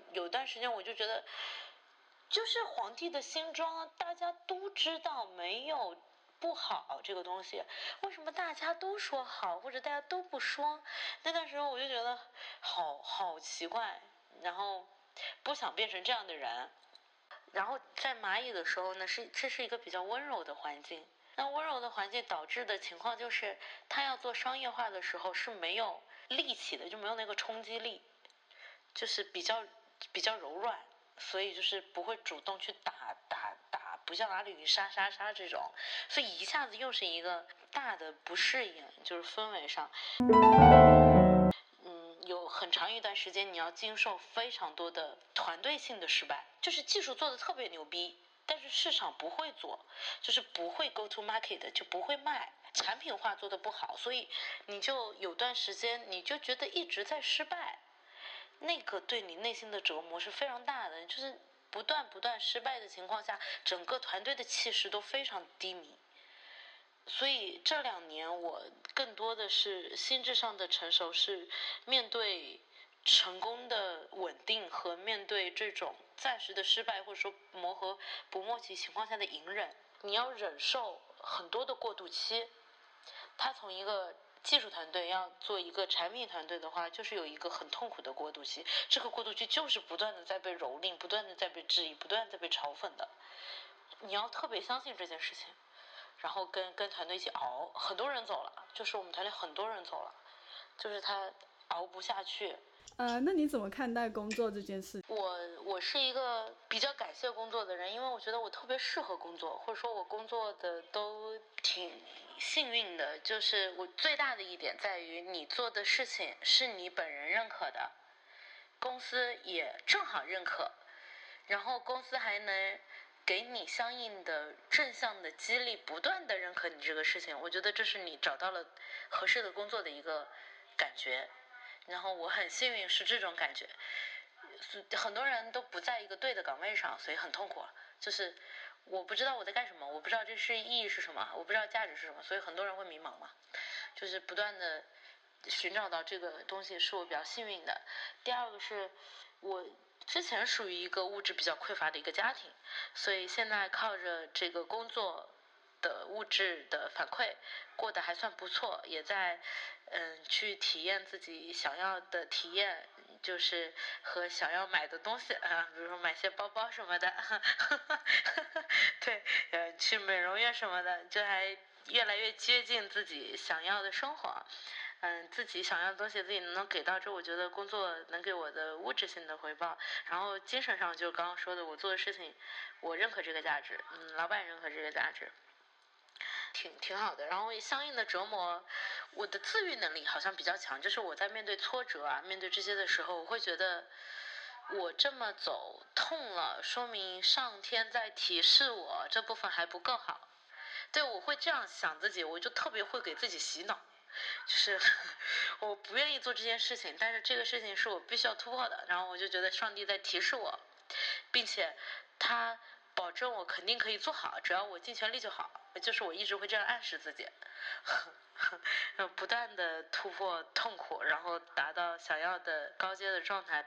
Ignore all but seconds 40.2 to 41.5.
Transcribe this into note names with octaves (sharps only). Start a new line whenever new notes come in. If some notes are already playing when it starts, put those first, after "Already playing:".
Already playing: B3
A3 B5
A5
G5
D#2 F#5
C5 E5
D#4
F#3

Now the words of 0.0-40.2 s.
有段时间我就觉得，就是皇帝的新装，大家都知道没有不好这个东西，为什么大家都说好，或者大家都不说？那段时候我就觉得好好奇怪，然后不想变成这样的人。然后在蚂蚁的时候呢，是这是一个比较温柔的环境。那温柔的环境导致的情况就是，他要做商业化的时候是没有力气的，就没有那个冲击力，就是比较比较柔软，所以就是不会主动去打打打，不像阿里云杀杀杀这种，所以一下子又是一个大的不适应，就是氛围上，